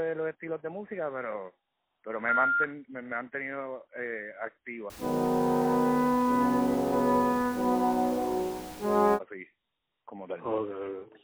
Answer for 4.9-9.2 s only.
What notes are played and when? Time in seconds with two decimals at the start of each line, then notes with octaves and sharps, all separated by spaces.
5.01 G#2 D#3 F#3 B3
5.64 B3
6.28 C#2 C#3 F#3
6.91 B3
7.55 G#2 F#3 B3
8.18 F#3
8.82 F#2 F#3 G#3